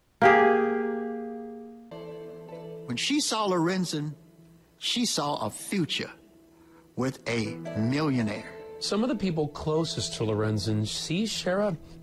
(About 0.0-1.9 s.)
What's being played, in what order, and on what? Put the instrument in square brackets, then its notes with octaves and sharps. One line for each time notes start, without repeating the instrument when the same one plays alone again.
[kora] A#3 G4 G#4